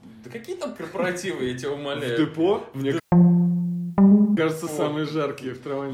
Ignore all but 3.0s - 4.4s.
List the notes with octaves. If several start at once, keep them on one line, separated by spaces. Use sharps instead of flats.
F3
G3
G#3